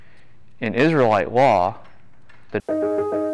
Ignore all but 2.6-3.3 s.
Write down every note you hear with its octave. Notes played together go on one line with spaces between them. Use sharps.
D#4
G#4
G#4
D#4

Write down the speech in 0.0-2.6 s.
In Israelite law, the